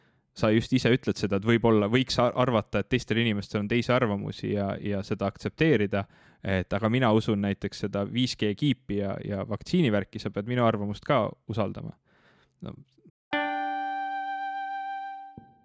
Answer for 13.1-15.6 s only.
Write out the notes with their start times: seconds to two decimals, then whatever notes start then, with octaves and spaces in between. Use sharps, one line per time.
13.33 D4 G5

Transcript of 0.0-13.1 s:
sa just ise ütled seda, et võib-olla võiks arvata, et teistel inimestel on teisi arvamusi ja, ja seda aktsepteerida. Et aga mina usun näiteks seda 5G kiipi ja, ja vaktsiinivärki, sa pead minu arvamust ka usaldama. no